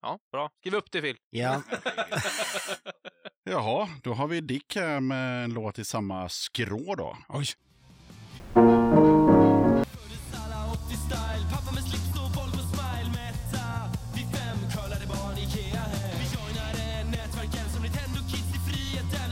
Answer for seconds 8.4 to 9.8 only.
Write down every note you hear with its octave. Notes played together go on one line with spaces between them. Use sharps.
A#2 A#3 F4 A#4
D#3 G#3 D#4 A#4
G#2 F3 C#4 A#4
C#3 A#3 C#4